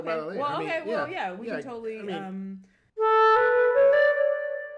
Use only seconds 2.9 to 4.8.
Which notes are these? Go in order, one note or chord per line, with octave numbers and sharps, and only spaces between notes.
A4
B4
C#5
D5